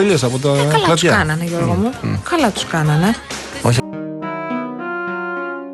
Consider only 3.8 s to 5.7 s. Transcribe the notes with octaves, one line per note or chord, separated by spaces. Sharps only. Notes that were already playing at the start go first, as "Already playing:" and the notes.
Already playing: G3 D#4
D#3
F#3 E4
B3
F#3 F4
F#3
C#4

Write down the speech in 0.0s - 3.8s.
ελιές από τα Ε, καλά τους πλατιά. κάνανε Γιώργο μου. Καλά τους κάνανε. Όχι,